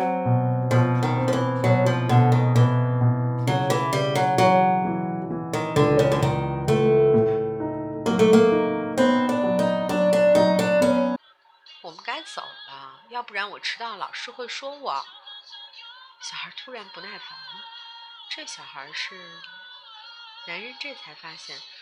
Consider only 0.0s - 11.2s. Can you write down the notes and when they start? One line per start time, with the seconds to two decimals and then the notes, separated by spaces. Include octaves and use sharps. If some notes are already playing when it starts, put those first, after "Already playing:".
Already playing: F#3 C4
0.25 B2
0.71 B2 F3
1.03 D#3
1.17 C4
1.28 F3
1.33 E3
1.63 B2 F#3
1.86 F3
2.09 B2 D3
2.32 D#3
2.55 B2 E3
3.01 B2
3.47 C#3 F#3
3.70 E3
3.93 C#3 G3
4.15 F#3
4.38 E3 F#3
4.85 E3
5.30 E3
5.53 D#3
5.76 C#2 D3
5.99 C#3
6.12 D3
6.22 C#2 D#3
6.68 C#2 A3
7.14 A2
7.60 D#4
8.06 F#3 A#3
8.19 A3
8.33 A#3
8.52 D#4
8.98 B3 C4
9.29 D4
9.44 F#3
9.59 D#4
9.89 F#3 D4
10.13 D4
10.35 F#3 D#4
10.59 D4
10.81 B3 C#4